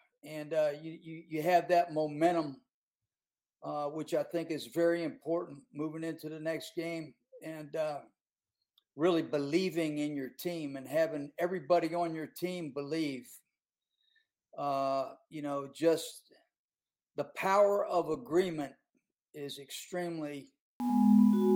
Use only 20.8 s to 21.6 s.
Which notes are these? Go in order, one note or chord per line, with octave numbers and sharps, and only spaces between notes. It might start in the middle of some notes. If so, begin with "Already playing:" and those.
Already playing: B3 G#5
G#3
G#3
B3
F#4